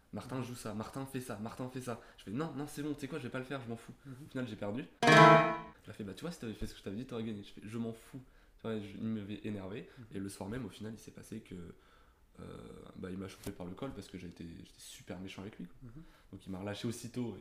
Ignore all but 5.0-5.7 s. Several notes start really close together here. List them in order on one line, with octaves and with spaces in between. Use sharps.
A#3 D#3 A3 E3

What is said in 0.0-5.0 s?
Martin joue ça, Martin fait ça, Martin fait ça. Je fais non, non, c'est bon, tu sais quoi, je vais pas le faire, je m'en fous. Mhm. Au final, j'ai perdu.